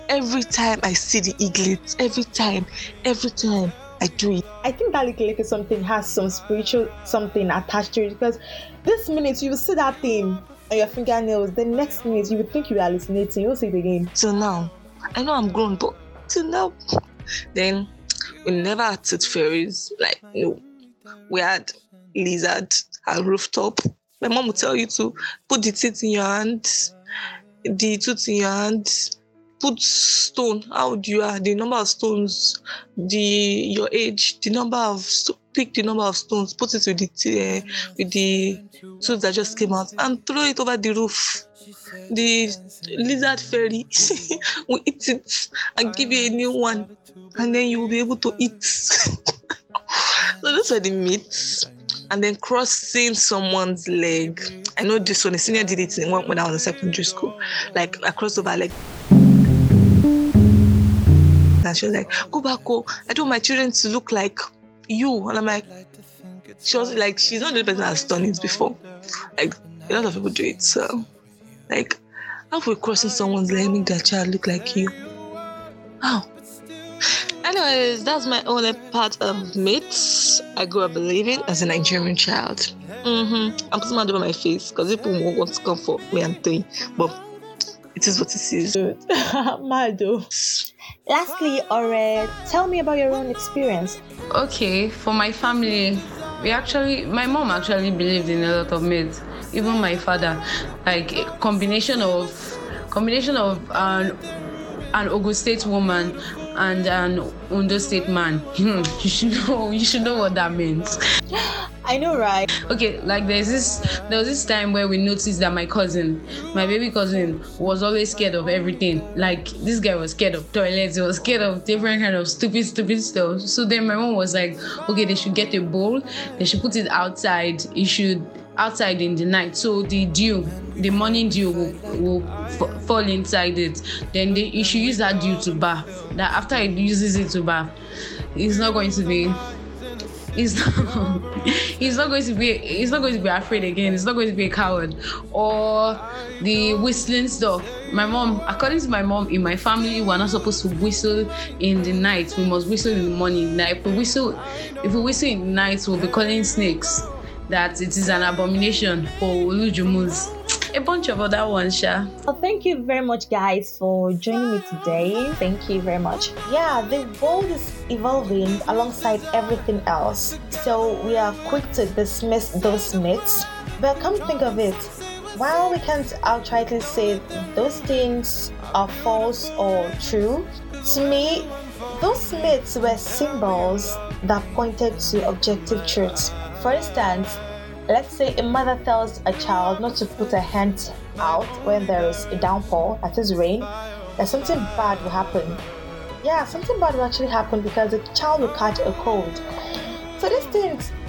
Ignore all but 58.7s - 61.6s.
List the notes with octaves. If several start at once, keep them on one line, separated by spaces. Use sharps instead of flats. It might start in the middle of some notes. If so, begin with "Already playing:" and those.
C#3 F#3 G#3 C4
E1 C3
E1 E2 G2 B2
D4
D1 F#2 A2 G#3
F2 D3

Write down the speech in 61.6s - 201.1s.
and she was like, Go back. I don't want my children to look like you. And I'm like, she was like, she's not the person that has done it before. Like a lot of people do it. So like how we crossing someone's leg make their child look like you? How? Anyways, that's my only part of myths I grew up believing as a Nigerian child. Mm-hmm. I'm putting my over my face because people won't want to come for me and thing, but it is what it is. Mado. Lastly, Ore, tell me about your own experience. Okay, for my family, we actually, my mom actually believed in a lot of myths. Even my father, like a combination of combination of an an Ogun State woman and an Ondo State man. you should know. You should know what that means. I know, right? Okay, like there's this there was this time where we noticed that my cousin, my baby cousin, was always scared of everything. Like this guy was scared of toilets, he was scared of different kind of stupid, stupid stuff. So then my mom was like, okay, they should get a bowl, they should put it outside, it should outside in the night so the dew the morning dew will, will f- fall inside it then they, you should use that dew to bath that after it uses it to bath it's not going to be he's not he's not going to be he's not going to be afraid again. He's not going to be a coward. Or the whistling stuff. My mom according to my mom in my family we're not supposed to whistle in the night. We must whistle in the morning. Now if we whistle if we whistle in the night we'll be calling snakes. That it is an abomination for ulujumus a bunch of other ones, Sha. Well, thank you very much, guys, for joining me today. Thank you very much. Yeah, the world is evolving alongside everything else, so we are quick to dismiss those myths. But come think of it, while we can't outrightly say those things are false or true, to me, those myths were symbols that pointed to objective truths. For instance, let's say a mother tells a child not to put her hands out when there is a downpour, that is rain, that something bad will happen. Yeah, something bad will actually happen because the child will catch a cold. So these things,